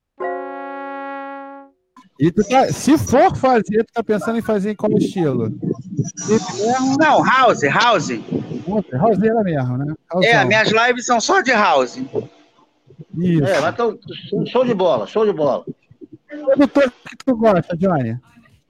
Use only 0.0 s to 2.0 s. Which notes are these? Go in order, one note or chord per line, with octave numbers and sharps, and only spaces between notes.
C#4 F#4 C5 F5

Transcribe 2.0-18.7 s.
E tu tá, se for fazer, tu tá pensando em fazer em qual estilo? Não, house, house. House era mesmo, né? É, minhas lives são só de house. Isso. É, mas tô, show de bola, show de bola. Produtor que tu gosta, Johnny?